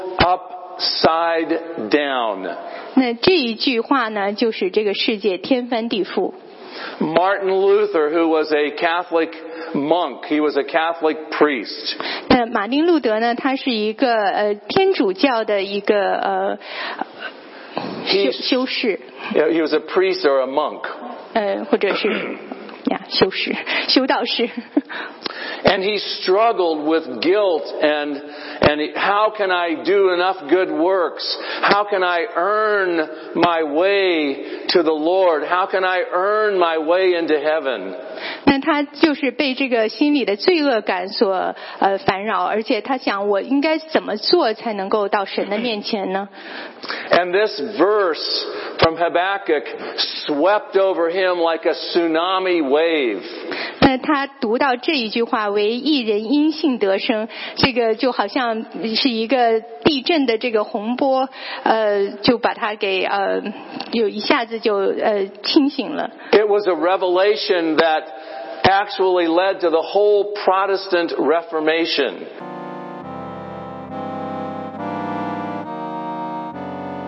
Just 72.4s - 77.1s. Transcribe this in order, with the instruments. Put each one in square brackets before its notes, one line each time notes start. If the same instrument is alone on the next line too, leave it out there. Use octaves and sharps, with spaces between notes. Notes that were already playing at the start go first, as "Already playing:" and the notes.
Already playing: [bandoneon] D#3 F#3 B3 D4 F4
F2 C3 E3 G3 C4
G2 E3 G#3 C4
G#2 E3 G3 A#3 D4
D#3 F#3 A#3 D#4
F#2 C#3 F#3 B3 D4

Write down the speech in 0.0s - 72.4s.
upside down. 那这一句话呢，就是这个世界天翻地覆。Martin Luther, who was a Catholic monk, he was a Catholic priest. 那马丁路德呢，他是一个呃天主教的一个呃 修 He, 修士，he was a priest or a monk. 呃或者是呀修士、修道士。And he struggled with guilt and, and he- how can I do enough good works? How can I earn my way to the Lord? How can I earn my way into heaven? 那他就是被这个心里的罪恶感所呃烦扰，而且他想我应该怎么做才能够到神的面前呢？And this verse from Habakkuk swept over him like a tsunami wave. 那他读到这一句话“为一人因信得生”，这个就好像是一个地震的这个洪波，呃，就把他给呃，有一下子就呃清醒了。It was a revelation that actually led to the whole Protestant Reformation.